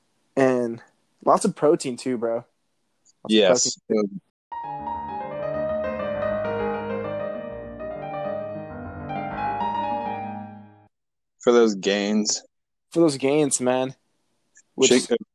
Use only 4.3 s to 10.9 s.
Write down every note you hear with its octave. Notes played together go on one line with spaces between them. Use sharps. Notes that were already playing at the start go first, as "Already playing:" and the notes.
A#5
D3 G#5
D2
A#5
D2
G3 G#5
D3 C5
D5
D3 D#5
D2 D#5
D2 D#5
D2 C5
G#2 D5
G#1
D#5
G#1
G#2 A#4
G#1 G#4
G#1 A#4
G#2 C5
D#3 D5
G#2 D#5
A#3 D5
A#1
A#1
G3 D#5
D3 F5
G5
D3 D5
G#2 D#5
G#2
D#3
G1
G1
D3
G5
G#2 F5
G#1
G#5
G3
G#2 A#5
D4 A#5
G#5
A#3
G#5
G#2 G5